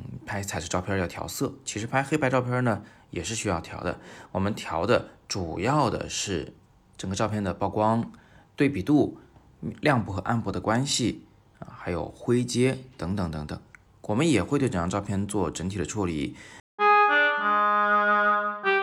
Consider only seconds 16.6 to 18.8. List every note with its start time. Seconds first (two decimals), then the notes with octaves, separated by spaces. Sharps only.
16.80 G#4
17.09 D4
17.40 G#3
18.65 G4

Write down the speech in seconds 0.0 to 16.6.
拍彩色照片要调色，其实拍黑白照片呢也是需要调的。我们调的主要的是整个照片的曝光、对比度、亮部和暗部的关系啊。还有灰阶等等等等，我们也会对整张照片做整体的处理，